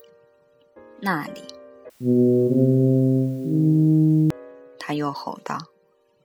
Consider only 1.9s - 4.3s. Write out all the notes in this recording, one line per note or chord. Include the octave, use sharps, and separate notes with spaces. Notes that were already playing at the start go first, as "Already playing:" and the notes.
B2
C3
D#3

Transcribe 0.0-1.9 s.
那里，